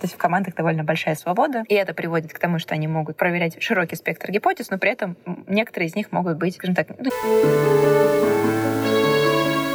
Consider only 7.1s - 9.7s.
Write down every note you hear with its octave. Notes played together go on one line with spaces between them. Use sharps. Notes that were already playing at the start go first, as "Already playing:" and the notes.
Already playing: A4 B4
A3
D3
G#4
D4
G#3
A2
A2
C#4
A3 C#5
D3
E4
C#4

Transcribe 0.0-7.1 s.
То есть в командах довольно большая свобода, и это приводит к тому, что они могут проверять широкий спектр гипотез, но при этом некоторые из них могут быть, скажем так, ну,